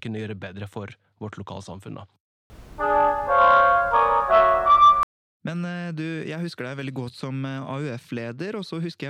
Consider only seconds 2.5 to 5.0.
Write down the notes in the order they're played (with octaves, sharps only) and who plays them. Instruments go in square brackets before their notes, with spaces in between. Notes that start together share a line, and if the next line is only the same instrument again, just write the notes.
[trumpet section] D4 G#4
C5 C#5 F5
B3 C#4 A#4 C#5 D5 D#6
A#3 F#4 C#5 E5
D6